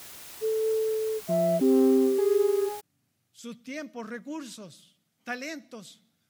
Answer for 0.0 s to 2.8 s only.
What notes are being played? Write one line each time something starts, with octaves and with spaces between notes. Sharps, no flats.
A4
F3 E5
C4 G4
G#4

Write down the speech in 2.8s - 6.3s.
sus tiempos, recursos, talentos